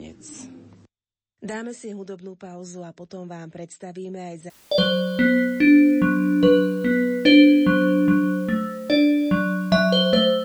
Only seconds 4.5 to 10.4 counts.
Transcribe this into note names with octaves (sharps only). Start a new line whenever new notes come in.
D5
F#3 C5
B3
D4
F#3
F#3 B4
B3
D4 C5
F#3
F#3
A3
D4 D5
F#3
F#3 E5
C5
A3 C5